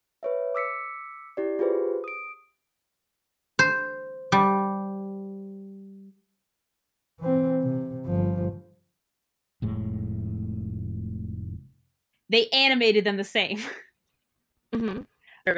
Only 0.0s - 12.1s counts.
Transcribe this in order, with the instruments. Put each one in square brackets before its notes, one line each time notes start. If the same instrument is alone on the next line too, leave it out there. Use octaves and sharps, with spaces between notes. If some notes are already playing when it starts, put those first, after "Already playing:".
[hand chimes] B4 C#5 E5
D6 E6 B6 C#7
E4 G4 D5
F4 G4 G#4 B4 C5
D#6 D7
[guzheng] C5
G3
[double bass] E3 C4
C3
G1 F3
[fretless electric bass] F1 A2 G#3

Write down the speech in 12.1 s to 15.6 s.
they animated them the same. Mm-hmm.